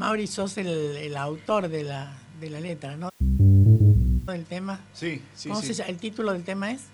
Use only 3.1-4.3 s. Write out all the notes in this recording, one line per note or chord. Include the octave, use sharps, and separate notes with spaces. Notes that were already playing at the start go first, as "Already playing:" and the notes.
C2
G2
A2
G#2
B1